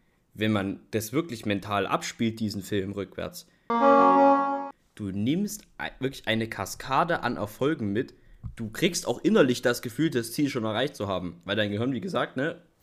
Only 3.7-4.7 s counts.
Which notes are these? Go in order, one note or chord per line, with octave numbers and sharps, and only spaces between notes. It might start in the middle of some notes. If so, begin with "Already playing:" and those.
Already playing: A#3
C#4
F#3
C#4